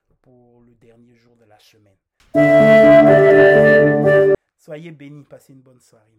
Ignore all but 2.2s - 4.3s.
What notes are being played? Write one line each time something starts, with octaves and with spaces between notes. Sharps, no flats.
D3 E5
A3
D3
G4 D5
E5
D3 D5
A3
D3
G4 D5